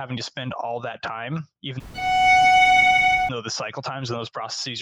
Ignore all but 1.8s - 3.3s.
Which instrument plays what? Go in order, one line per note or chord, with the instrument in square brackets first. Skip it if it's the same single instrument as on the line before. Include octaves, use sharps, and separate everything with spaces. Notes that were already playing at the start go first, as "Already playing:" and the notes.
[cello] F#5